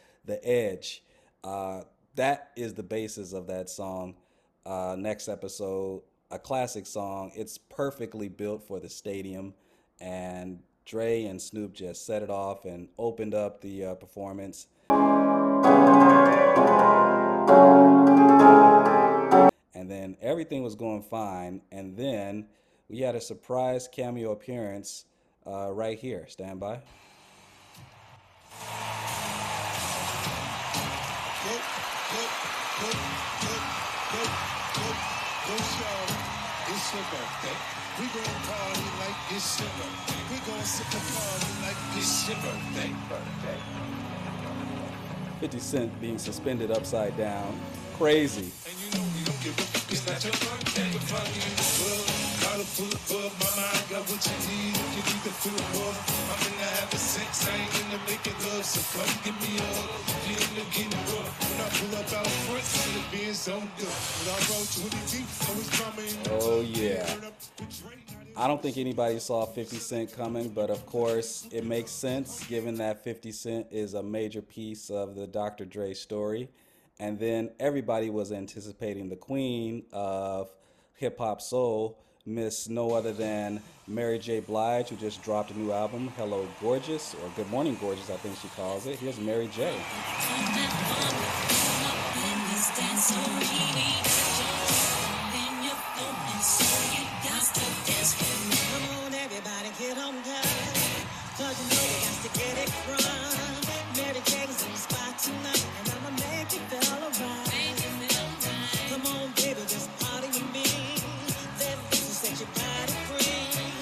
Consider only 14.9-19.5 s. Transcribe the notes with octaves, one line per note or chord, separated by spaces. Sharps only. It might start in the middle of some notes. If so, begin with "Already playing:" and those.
Already playing: E3 G#3 C#4 C5 D5
C#3 E3 G3 B3 B4 C#5
C5
B4
A#4 C5
B4 C#5
D5
B4 C#5
C3 F3 G#3 C5
B4
A#4 C5
C#3 F#3 A3 C#4
G4
G#4
A4
C3 E3 G#3 G#4 A#4
G4 A4
C#3 F#3 B3 G4 A4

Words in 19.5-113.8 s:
and then everything was going fine. And then we had a surprise cameo appearance uh, right here. Stand by. Birthday. We gon' party like it's your birthday. We gon' sip the party like it's your birthday. Birthday. 50 Cent being suspended upside down. Crazy. Give a fuck. It's not your birthday. We're finally in the club. Collar full of bug. My mind got what you need. If you need to feel love, I'm in the having sex. I ain't in the making love. So come give me a hug. You in the getting rough. When I pull up out front, see being so good. When I roll 20 deep, always drama Oh, yeah. I don't think anybody saw 50 Cent coming, but of course, it makes sense given that 50 Cent is a major piece of the Dr. Dre story. And then everybody was anticipating the queen of hip hop soul, Miss no other than Mary J. Blige, who just dropped a new album, Hello Gorgeous, or Good Morning Gorgeous, I think she calls it. Here's Mary J. Everybody, get on down. Cause you know we got to get it right. Mary Jane's in the spot tonight, and I'ma make you feel alright. Come on, baby, just party with me. Let set your body free.